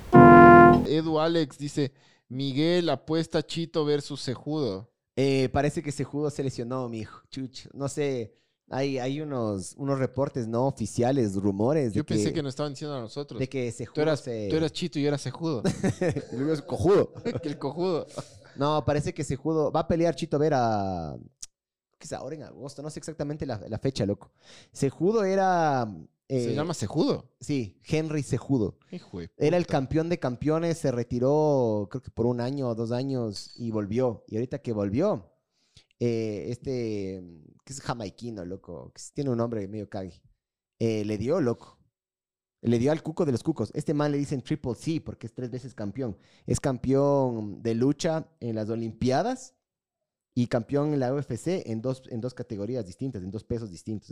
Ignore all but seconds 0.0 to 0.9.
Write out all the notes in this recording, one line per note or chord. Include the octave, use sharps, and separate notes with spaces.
E1 D3 B3 F4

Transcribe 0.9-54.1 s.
Edu Alex dice: Miguel apuesta Chito versus Sejudo. Eh, parece que Sejudo se lesionó, mi hijo. Chuch. No sé. Hay, hay unos, unos reportes no oficiales, rumores. Yo de pensé que nos estaban diciendo a nosotros. De que Sejudo Tú eras, se... tú eras Chito y yo era Sejudo. Y luego es cojudo. que el cojudo. No, parece que Sejudo va a pelear Chito Vera. ¿Qué es ahora en agosto? No sé exactamente la, la fecha, loco. Sejudo era. Eh, Se llama Sejudo. Sí, Henry Sejudo. Hijo de Era el campeón de campeones, se retiró creo que por un año o dos años y volvió. Y ahorita que volvió, eh, este, que es jamaiquino, loco, que tiene un nombre medio cague, eh, le dio, loco. Le dio al cuco de los cucos. Este man le dicen Triple C porque es tres veces campeón. Es campeón de lucha en las Olimpiadas y campeón en la UFC en dos, en dos categorías distintas, en dos pesos distintos.